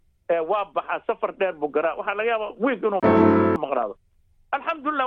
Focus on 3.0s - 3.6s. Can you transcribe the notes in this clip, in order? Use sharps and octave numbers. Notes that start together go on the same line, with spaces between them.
G2 F#3 A3 C4 E4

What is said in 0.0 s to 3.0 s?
waa baxaa safar dheer buu garaa waxaa laga yaabaa wiig inuu